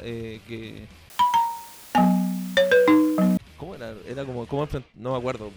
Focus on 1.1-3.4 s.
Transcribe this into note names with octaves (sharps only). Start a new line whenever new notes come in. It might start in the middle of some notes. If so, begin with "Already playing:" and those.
B5
A#5
F#3 B3 G#5
C#5
B4
D#4
F#3 B3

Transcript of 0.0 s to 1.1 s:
eh, que...